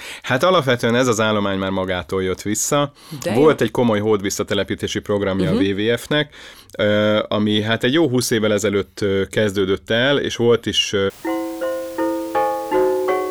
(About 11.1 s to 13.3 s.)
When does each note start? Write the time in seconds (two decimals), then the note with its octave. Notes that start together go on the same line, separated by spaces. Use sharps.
11.25 E4 C5 F#5 C6
11.61 C5 E5 C6
11.98 E4 A4 C5
12.35 A4 C5 D#5 G#5 C#6
12.71 D#4 F#4 C5 D#5
13.08 G#4 C#5 F#5 C#6